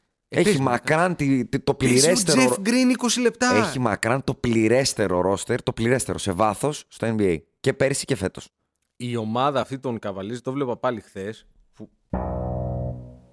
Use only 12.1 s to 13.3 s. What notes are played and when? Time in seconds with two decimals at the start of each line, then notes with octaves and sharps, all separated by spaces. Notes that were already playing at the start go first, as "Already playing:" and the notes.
12.13 B1 E2 B2